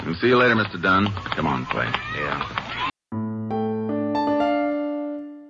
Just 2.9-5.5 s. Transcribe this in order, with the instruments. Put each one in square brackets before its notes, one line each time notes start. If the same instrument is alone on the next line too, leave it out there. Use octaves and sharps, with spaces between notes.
[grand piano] A2
A3 G5
D4
A5
D4
F5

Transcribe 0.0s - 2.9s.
We'll see you later, Mr. Dunn. Come on, Clay. Yeah.